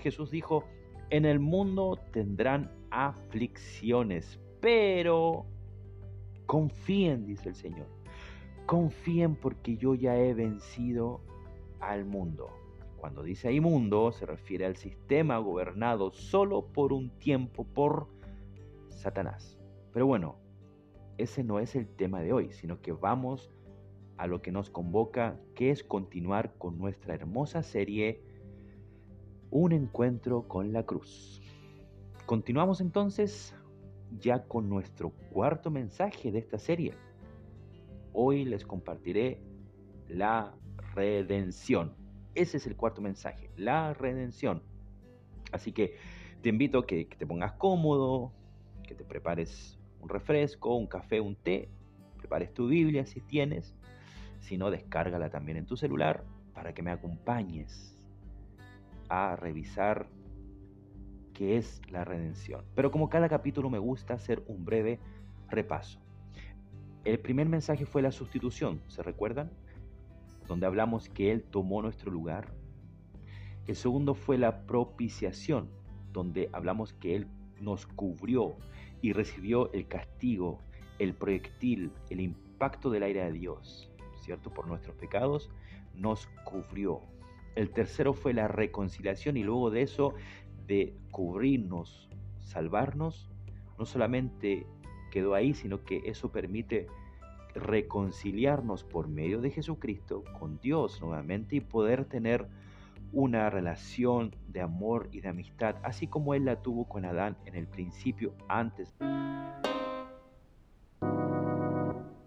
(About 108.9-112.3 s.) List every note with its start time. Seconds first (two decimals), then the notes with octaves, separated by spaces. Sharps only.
109.01 C#3 E4
109.64 C4 D#4
111.02 G#2 D3 F3 B3 D#4 F#4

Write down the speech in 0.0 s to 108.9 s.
Jesús dijo, en el mundo tendrán aflicciones, pero confíen, dice el Señor. Confíen porque yo ya he vencido al mundo. Cuando dice ahí mundo, se refiere al sistema gobernado solo por un tiempo por Satanás. Pero bueno, ese no es el tema de hoy, sino que vamos a lo que nos convoca, que es continuar con nuestra hermosa serie Un encuentro con la cruz. Continuamos entonces ya con nuestro cuarto mensaje de esta serie. Hoy les compartiré la redención. Ese es el cuarto mensaje, la redención. Así que te invito a que, que te pongas cómodo, que te prepares un refresco, un café, un té, prepares tu Biblia si tienes, si no, descárgala también en tu celular para que me acompañes a revisar qué es la redención. Pero como cada capítulo me gusta hacer un breve repaso. El primer mensaje fue la sustitución, ¿se recuerdan? Donde hablamos que Él tomó nuestro lugar. El segundo fue la propiciación, donde hablamos que Él nos cubrió y recibió el castigo, el proyectil, el impacto del aire de Dios. ¿cierto? Por nuestros pecados, nos cubrió. El tercero fue la reconciliación y luego de eso, de cubrirnos, salvarnos, no solamente quedó ahí, sino que eso permite reconciliarnos por medio de Jesucristo con Dios nuevamente y poder tener una relación de amor y de amistad, así como Él la tuvo con Adán en el principio antes